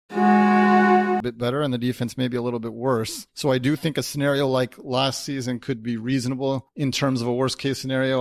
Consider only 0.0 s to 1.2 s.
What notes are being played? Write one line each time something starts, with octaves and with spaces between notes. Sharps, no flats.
G#3 F#4